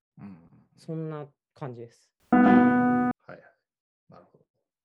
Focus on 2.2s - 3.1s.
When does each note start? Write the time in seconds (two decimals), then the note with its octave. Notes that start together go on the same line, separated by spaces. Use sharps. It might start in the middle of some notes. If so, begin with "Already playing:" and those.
2.32 B3
2.46 B3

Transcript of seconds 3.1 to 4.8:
はいはい。なるほど。